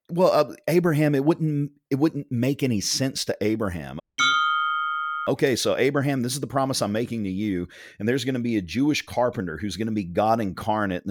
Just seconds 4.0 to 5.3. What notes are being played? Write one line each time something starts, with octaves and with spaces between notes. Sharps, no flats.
D#6 F6 C#7 G7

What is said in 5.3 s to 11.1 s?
Okay, so Abraham, this is the promise I'm making to you, and there's going to be a Jewish carpenter who's going to be God incarnate in